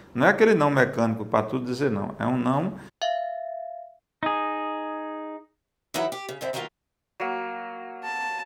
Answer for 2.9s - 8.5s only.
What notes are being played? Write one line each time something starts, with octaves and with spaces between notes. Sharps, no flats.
E5 F5
D#4 G#4
E3 F#3 D#4 E4 F#4 C#5
G4
C#3
F2 D3 C4 E4
D#3 F#3 A#3 B3 D#4 F4
F#3 A#3
A5